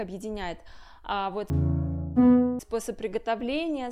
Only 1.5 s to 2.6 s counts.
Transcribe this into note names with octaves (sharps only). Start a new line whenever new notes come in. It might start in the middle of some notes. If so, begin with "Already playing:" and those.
Already playing: E2 C#3
B3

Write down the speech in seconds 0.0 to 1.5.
объединяет. А вот